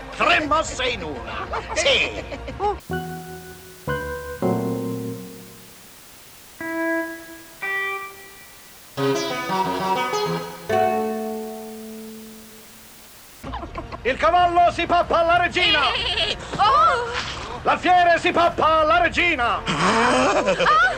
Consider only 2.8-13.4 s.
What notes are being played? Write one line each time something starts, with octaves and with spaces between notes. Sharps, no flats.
E2 F#4 F#6
D2 B4 C6 F#6 G6
A#2 F#3 A3 C4 A#4 C6
E4
G4
C3
E4
B3
F#3
F2
F#3
B3
G#4
E2
A3 F#4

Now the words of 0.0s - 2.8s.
Tre mosse in una. Sì.